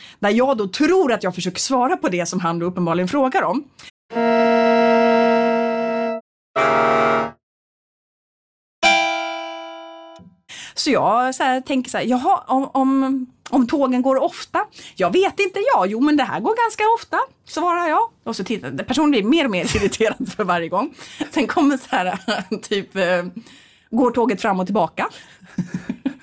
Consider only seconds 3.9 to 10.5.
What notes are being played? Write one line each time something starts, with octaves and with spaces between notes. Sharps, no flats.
A#3 E5
D#2 A#2 C#3 A#3 G4 E5
E4 F5 G5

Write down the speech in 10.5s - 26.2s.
Så jag så här, tänker så här, jaha, om, om, om tågen går ofta? Jag vet inte jag, jo men det här går ganska ofta, svarar jag. Och så tittar personen blir mer och mer irriterad för varje gång. Sen kommer så här, typ, eh, går tåget fram och tillbaka?